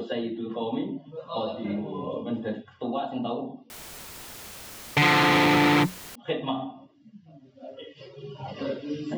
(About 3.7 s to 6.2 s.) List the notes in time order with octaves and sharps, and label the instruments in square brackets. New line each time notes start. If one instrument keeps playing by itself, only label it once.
[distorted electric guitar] D3 F3